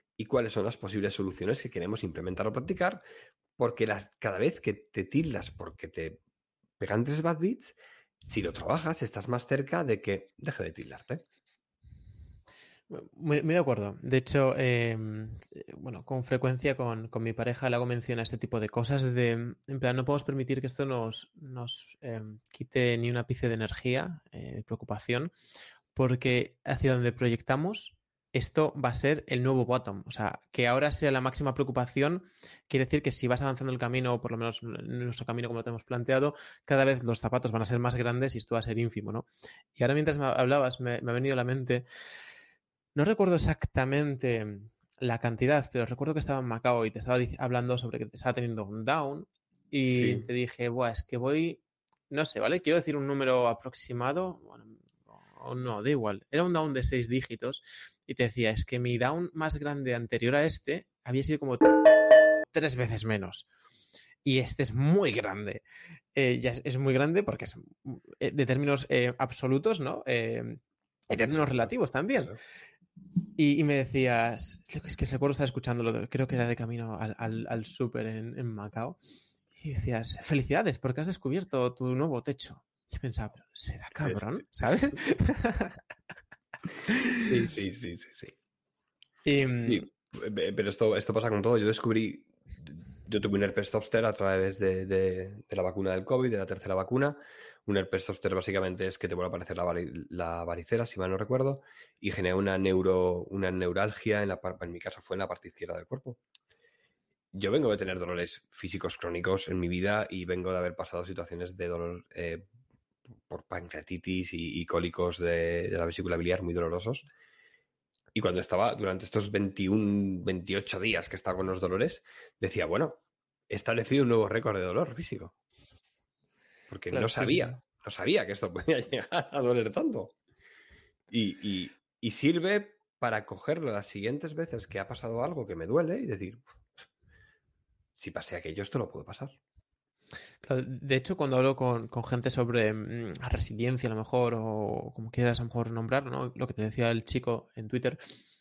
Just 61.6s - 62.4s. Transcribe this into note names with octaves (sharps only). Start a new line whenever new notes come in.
D#4 A4 C5
D#5
D#5